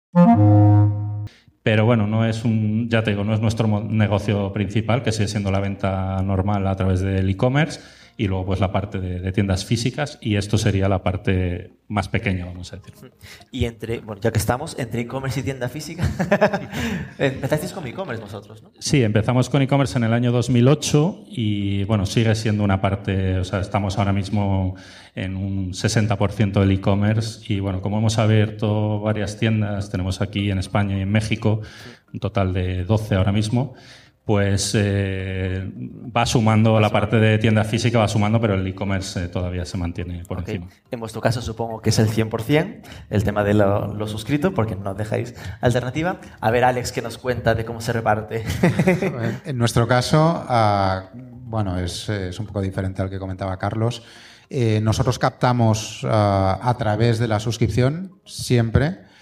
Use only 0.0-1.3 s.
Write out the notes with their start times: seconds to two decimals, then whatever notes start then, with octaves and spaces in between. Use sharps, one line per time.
0.16 F3
0.26 A#3
0.35 G#2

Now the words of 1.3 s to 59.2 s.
Pero bueno, no es un, ya te digo, no es nuestro negocio principal, que sigue siendo la venta normal a través del e-commerce y luego pues la parte de, de tiendas físicas y esto sería la parte más pequeña, vamos a decir. Y entre, bueno, ya que estamos, entre e-commerce y tienda física, empezasteis con e-commerce vosotros, ¿no? Sí, empezamos con e-commerce en el año 2008 y bueno, sigue siendo una parte, o sea, estamos ahora mismo en un 60% del e-commerce y bueno, como hemos abierto varias tiendas, tenemos aquí en España y en México, un total de 12 ahora mismo, pues eh, va sumando, la parte de tienda física va sumando, pero el e-commerce eh, todavía se mantiene por encima. En vuestro caso supongo que es el 100%, el tema de lo, lo suscrito, porque no dejáis alternativa. A ver, Alex, que nos cuenta de cómo se reparte. En- nuestro caso, ah, bueno, es, es un poco diferente al que comentaba Carlos. Eh, nosotros captamos ah, a través de la suscripción siempre.